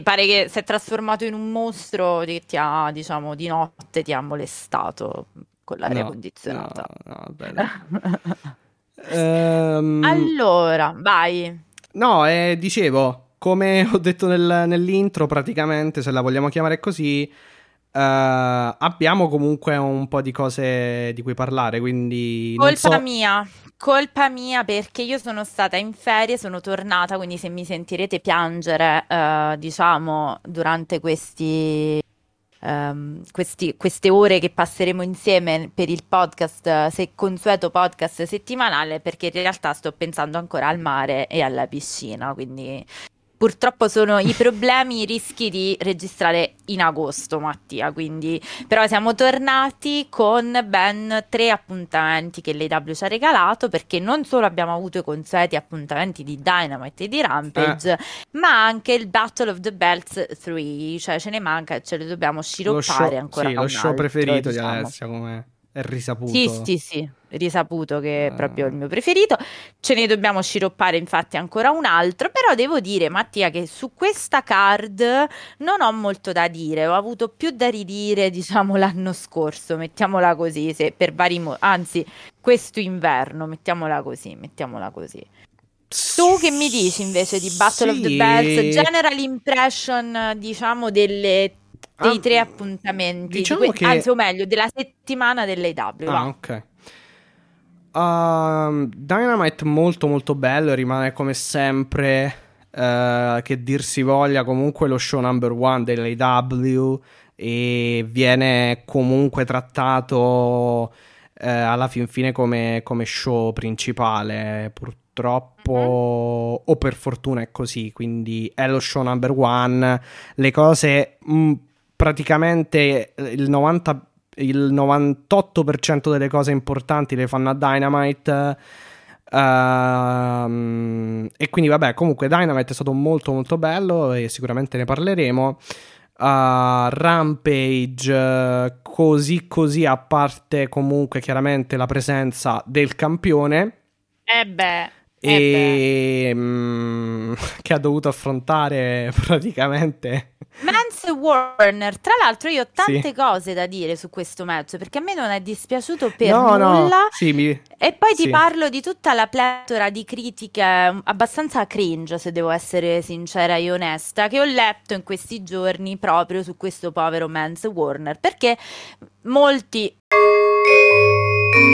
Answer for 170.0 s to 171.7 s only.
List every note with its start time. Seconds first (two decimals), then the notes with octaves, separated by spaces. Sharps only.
170.12 G#4 D#5 C#6 D6 C7
170.65 G#4 C5 D5 C#7 D#7
170.91 G#2
171.53 B3 C#4 A#4 D7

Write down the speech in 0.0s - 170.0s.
pare che si è trasformato in un mostro che ti ha, diciamo, di notte ti ha molestato con l'aria no, condizionata. No, no, um, allora, vai. No, eh, dicevo, come ho detto nel, nell'intro, praticamente, se la vogliamo chiamare così, uh, abbiamo comunque un po' di cose di cui parlare, quindi... Colpa so... mia, colpa mia perché io sono stata in ferie, sono tornata, quindi se mi sentirete piangere, uh, diciamo, durante questi um, questi, queste ore che passeremo insieme per il podcast, se consueto podcast settimanale, perché in realtà sto pensando ancora al mare e alla piscina, quindi purtroppo sono i problemi, i rischi di registrare in agosto, Mattia. Quindi, però siamo tornati con ben tre appuntamenti che l'AW ci ha regalato, perché non solo abbiamo avuto i consueti appuntamenti di Dynamite e di Rampage, eh. ma anche il Battle of the Belts 3, cioè ce ne manca, ce le dobbiamo sciroppare show, ancora. Sì, lo show altro, preferito diciamo. di Alessia, come è risaputo. Sì, sì, sì, risaputo che è ah. proprio il mio preferito. Ce ne dobbiamo sciroppare infatti ancora un altro, però devo dire Mattia che su questa card non ho molto da dire, ho avuto più da ridire diciamo l'anno scorso, mettiamola così, se per vari mo- anzi questo inverno, mettiamola così, mettiamola così. Tu che mi dici invece di Battle sì. of the Bells? General impression, diciamo, delle dei ah, tre appuntamenti, diciamo que- che... anzi o meglio della settimana dell'AW. Ah, ok. Uh, Dynamite molto molto bello, rimane come sempre, uh, che dir si voglia, comunque lo show number one dell'AW e viene comunque trattato uh, alla fin fine come, come show principale, purtroppo mm-hmm. o per fortuna è così, quindi è lo show number one, le cose... Mh, mm, praticamente il 90 il 98% delle cose importanti le fanno a Dynamite. Uh, e quindi, vabbè, comunque, Dynamite è stato molto, molto bello e sicuramente ne parleremo. Uh, Rampage, così, così, a parte comunque chiaramente la presenza del campione. Eh beh. E um, che ha dovuto affrontare praticamente Mance Warner, tra l'altro io ho tante sì. cose da dire su questo match perché a me non è dispiaciuto per no, nulla no. Sì, mi... e poi sì. ti parlo di tutta la pletora di critiche abbastanza cringe se devo essere sincera e onesta che ho letto in questi giorni proprio su questo povero Mance Warner perché molti